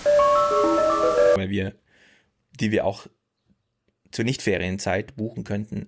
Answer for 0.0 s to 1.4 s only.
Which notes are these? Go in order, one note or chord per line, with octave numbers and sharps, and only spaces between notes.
D5
C#6
E6
G#4
E4
D#5
D6
B4
D5